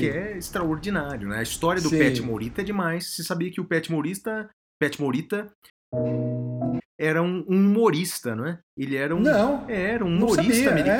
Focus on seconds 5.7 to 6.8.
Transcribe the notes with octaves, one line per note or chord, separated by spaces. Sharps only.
B2 A#3 D#4 D#5
C#3 E3 B3 E4 E5